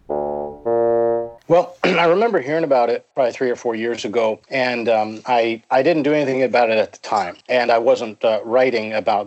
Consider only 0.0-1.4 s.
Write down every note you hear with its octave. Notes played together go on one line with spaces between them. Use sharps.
D2
A#2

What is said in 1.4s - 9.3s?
Well, I remember hearing about it probably three or four years ago, and um, I I didn't do anything about it at the time, and I wasn't uh, writing about